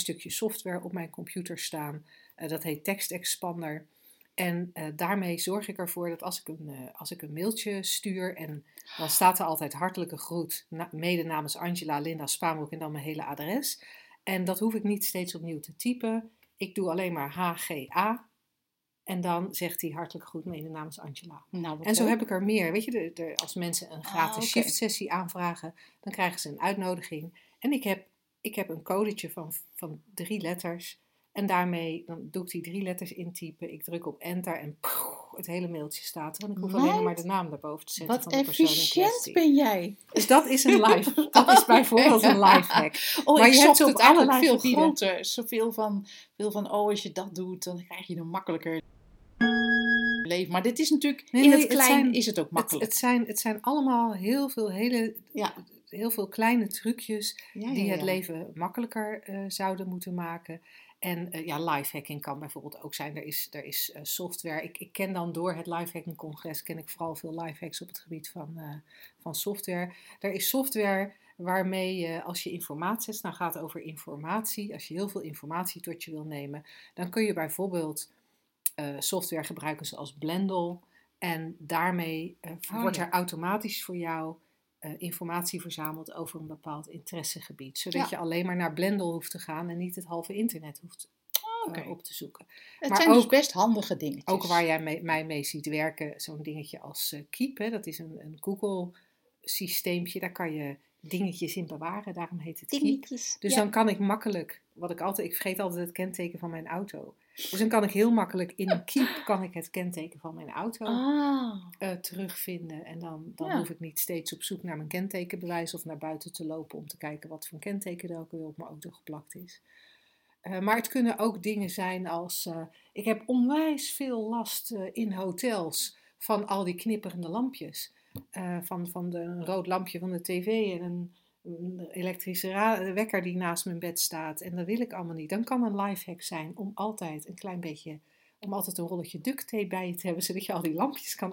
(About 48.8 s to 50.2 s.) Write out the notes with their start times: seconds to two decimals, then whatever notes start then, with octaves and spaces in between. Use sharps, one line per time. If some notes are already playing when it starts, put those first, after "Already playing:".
49.41 A#3 A4 F#5 G#6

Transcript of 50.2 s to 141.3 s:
leven. Maar dit is natuurlijk, Nee, in nee, het het klein zijn- is het ook makkelijk. het, zijn, het zijn allemaal heel veel, hele, ja. heel veel kleine trucjes Ja, die het leven makkelijker eh, zouden moeten maken. En eh, ja, lifehacking kan bijvoorbeeld ook zijn. Er is, er is eh, software. Ik, ik ken dan door het lifehacking congres ken ik vooral veel lifehacks op het gebied van, eh, van software. Er is software waarmee je als je informatie nou gaat het over informatie. Als je heel veel informatie tot je wil nemen, dan kun je bijvoorbeeld software gebruiken zoals Blendle. En daarmee Oh, wordt ja. er automatisch voor jou eh, informatie verzameld over een bepaald interessegebied. Zodat Ja. je alleen maar naar Blendle hoeft te gaan en niet het halve internet hoeft, Oké. op te zoeken. Het Maar zijn dus ook- best handige dingetjes. Ook waar jij mee- mij mee ziet werken, zo'n dingetje als eh, Keep, hè, dat is een, een Google-systeempje. Daar kan je dingetjes in bewaren, daarom heet het Keep. Dus Ja. dan kan ik makkelijk, wat ik altijd, ik vergeet altijd het kenteken van mijn auto. Dus dan kan ik heel makkelijk in een Keep kan ik het kenteken van mijn auto Ah, eh, terugvinden. En dan, dan Ja. hoef ik niet steeds op zoek naar mijn kentekenbewijs of naar buiten te lopen om te kijken wat voor kenteken er ook weer op mijn auto geplakt is. Eh, maar het kunnen ook dingen zijn als, eh, ik heb onwijs veel last in hotels van al die knipperende lampjes. Van van de, een rood lampje van de tv en een, een elektrische wekker die naast mijn bed staat. En dat wil ik allemaal niet. Dan kan een lifehack zijn om altijd een klein beetje, om altijd een rolletje duct tape bij je te hebben, zodat je al die lampjes kan